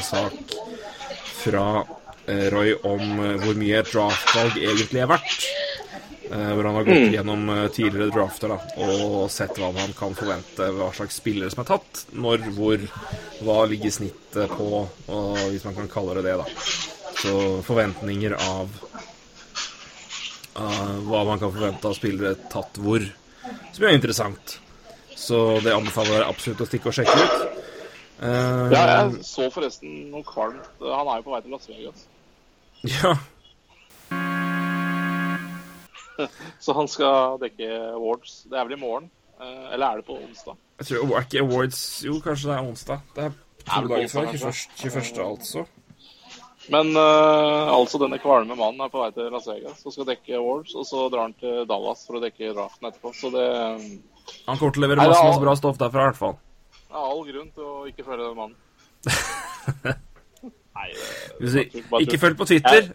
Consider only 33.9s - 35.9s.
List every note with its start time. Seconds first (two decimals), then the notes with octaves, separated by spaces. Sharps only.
34.11 F3 C#4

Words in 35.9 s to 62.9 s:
Så han skal dekke awards. Det er vel i morgen? Uh, Eller er det på onsdag? jeg tror ikke Awards Jo, kanskje det er onsdag. Det er to dager før. 21. 21. altså. Men uh, altså denne kvalme mannen er på vei til Las Vegas og skal dekke awards. Og så drar han til Dallas for å dekke draften etterpå. Så det er Han kommer til å levere masse, er- masse bra stoff derfra, i hvert fall. all grunn til å ikke følge den mannen. Nei, det- bare ikke følg på Twitter.